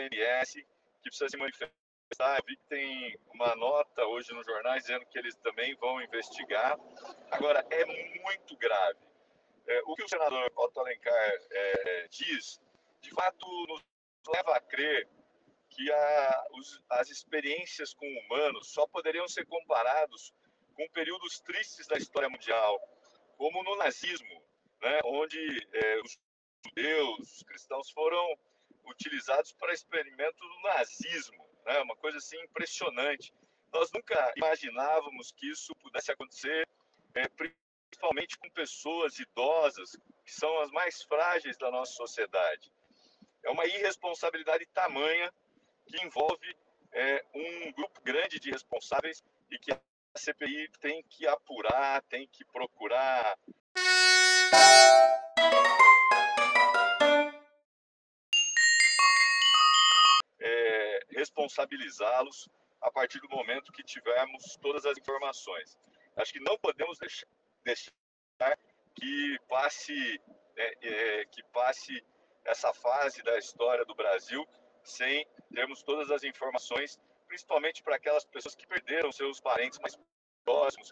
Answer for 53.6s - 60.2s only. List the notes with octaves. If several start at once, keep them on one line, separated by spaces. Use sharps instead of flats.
F#4
E4 F#4 G5
E4
C#5
A#5
C6
G#5
D5
B5
F5
D4
F7
A#6
C7
C#6
C7
F#7
D#6
G7
D#6
C#6